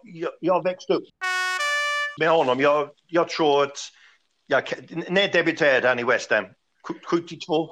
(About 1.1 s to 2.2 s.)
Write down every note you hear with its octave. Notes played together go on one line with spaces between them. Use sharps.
F#4
D5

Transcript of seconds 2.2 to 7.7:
med honom. Jag, jag tror att jag, när debuterade han i West Ham? 72,